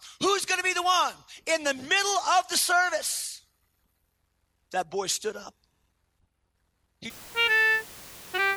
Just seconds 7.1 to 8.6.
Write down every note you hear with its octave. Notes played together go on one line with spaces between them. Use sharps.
A#4
A4
F#4
G4